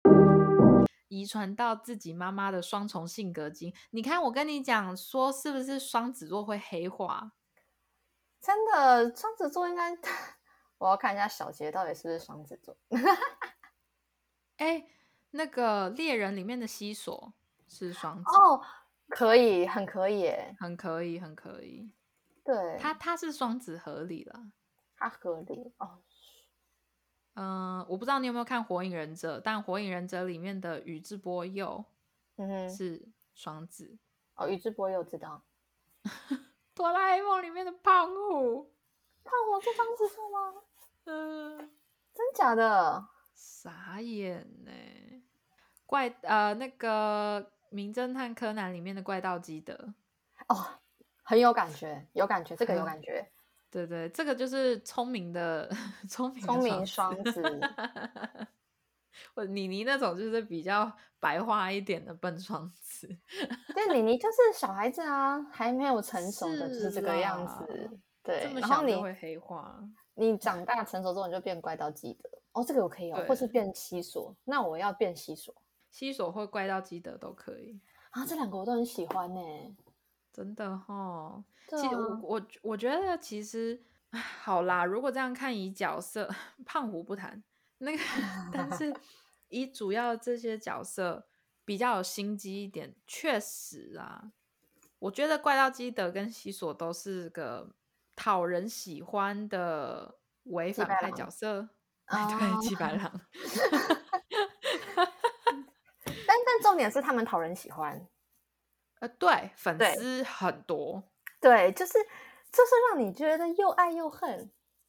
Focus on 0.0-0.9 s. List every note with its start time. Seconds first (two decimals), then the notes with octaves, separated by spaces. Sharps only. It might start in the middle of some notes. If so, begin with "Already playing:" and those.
0.05 E2 D#3 G3 D#4 G4
0.59 C2 B2 G3 B3 D#4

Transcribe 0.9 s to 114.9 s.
遗传到自己妈妈的双重性格基因。你看我跟你讲说是不是双子座会黑化？真的双子座应该我要看一下小杰到底是不是双子座。哎，那个猎人里面的西索是双子哦，可以，很可以，很可以，很可以。对，他他是双子合理了，他合理哦。嗯，我不知道你有没有看《火影忍者》，但《火影忍者》里面的宇智波鼬，嗯，是双子。哦，宇智波鼬知道。哆啦 A 梦里面的胖虎，胖虎是双子座吗？嗯，真假的？傻眼呢！怪呃，那个《名侦探柯南》里面的怪盗基德哦，很有感觉，有感觉，这个有感觉。对对，这个就是聪明的聪明聪明双子。我妮妮那种就是比较白话一点的笨双子。对，妮妮就是小孩子啊，还没有成熟的，就是这个样子。对，然后你会黑化。你长大成熟之后，你就变怪盗基德哦，这个我可以哦，或是变西索，那我要变西索，西索或怪盗基德都可以。啊，这两个我都很喜欢呢，真的哈。其实我我我觉得其实好啦，如果这样看以角色，胖虎不谈。那个，但是以主要这些角色比较有心机一点，确实啊，我觉得怪盗基德跟西索都是个。讨人喜欢的违反派角色，对，七白狼。但但重点是他们讨人喜欢。呃，对，粉丝很多。对，就是就是让你觉得又爱又恨。